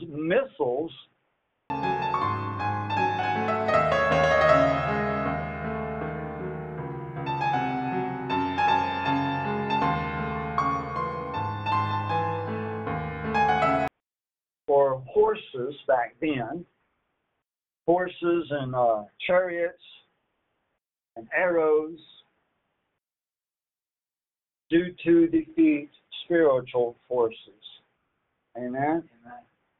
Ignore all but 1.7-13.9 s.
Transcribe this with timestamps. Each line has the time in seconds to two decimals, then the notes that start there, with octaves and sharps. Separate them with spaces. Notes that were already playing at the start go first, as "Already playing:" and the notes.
Already playing: D#2 C#3 A3 G#5 A5
1.83 F#3 G#5
2.02 A5
2.14 C#6
2.21 G#2 C6
2.59 G#2 G#5
2.90 A5
2.97 F#3 G#5
3.19 F#5
3.23 G#5
3.35 A3
3.48 E5
3.68 D#5
3.73 D#2 E5
3.92 C#5
4.11 D#2 C#5
4.23 C#5
4.31 D#5
4.41 D#5
4.49 C#3 E5
4.87 G#3
5.26 D#2
5.64 A3
6.01 D#3
6.39 F#3
6.77 C#2
7.16 C#2
7.26 A5
7.41 G#5
7.53 C3 F#5
7.92 F#3
8.30 F#2 A5
8.58 G#5
8.67 F#2 A5
9.05 C#3 A5
9.44 G#3
9.70 A5
9.81 D#2 C6
10.19 A3
10.57 C#3 C#6
10.96 E3 C6
11.34 G#2 A5
11.66 A5
11.72 G#2 C6
11.90 A5
12.09 E3 G#5
12.47 A3
12.87 D#2
13.24 A3
13.34 G#5
13.49 F#5
13.62 C#3 E5